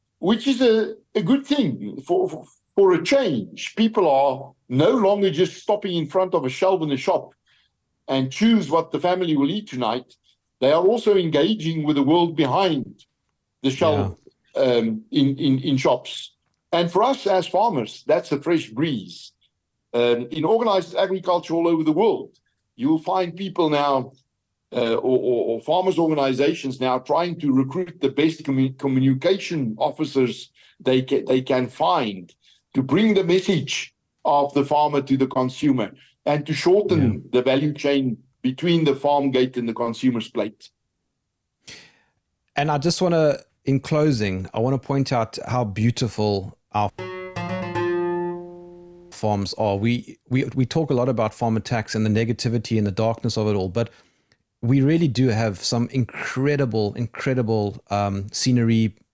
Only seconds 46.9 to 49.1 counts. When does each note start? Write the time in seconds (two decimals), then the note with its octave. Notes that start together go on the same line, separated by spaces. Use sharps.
46.99 F#3
47.36 F3
47.49 F#3
47.62 F3
47.75 F3